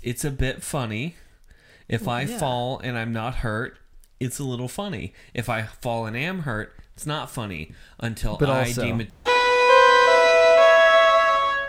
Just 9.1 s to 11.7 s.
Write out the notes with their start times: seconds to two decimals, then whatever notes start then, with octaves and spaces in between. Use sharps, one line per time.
9.27 B4
9.70 C5
10.07 E5
10.59 C#5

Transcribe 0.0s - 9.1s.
It's a bit funny. If I yeah. fall and I'm not hurt, it's a little funny. If I fall and am hurt, it's not funny until but I also, deem it